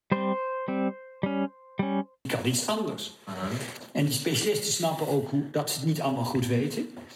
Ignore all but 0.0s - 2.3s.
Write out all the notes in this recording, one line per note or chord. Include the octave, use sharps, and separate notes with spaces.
G3 C4 C5
G3 C4
G3 C#4
G3 C#4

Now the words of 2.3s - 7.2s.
kan iets anders. En die specialisten snappen ook hoe, dat ze het niet allemaal goed weten.